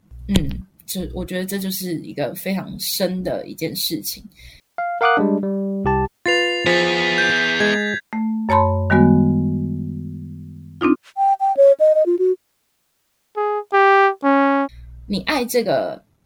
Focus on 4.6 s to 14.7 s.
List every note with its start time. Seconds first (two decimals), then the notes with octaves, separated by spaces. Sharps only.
4.78 F5
5.01 A#4 F5 F#5 D6 D#6 F#6
5.17 G3 G#3 D4
5.43 G3
5.85 C2 G4 A5
6.26 F4 B4 A6 C7 F7
6.66 F3 B3 G#4 A6 B6
7.18 G6
7.60 G#3 G#6
8.13 A3
8.49 F#2 C#5 A5 B5 C6
8.90 D#3 G3 G#3 B3 F#4
10.81 C4 D4 D#4 F4
11.17 G5
11.40 G5
11.57 C#5
11.80 D#5
11.95 D#5
12.06 F4
12.19 F#4
13.37 G#4
13.73 G4
14.24 C#4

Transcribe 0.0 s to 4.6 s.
嗯，这我觉得这就是一个非常深的一件事情。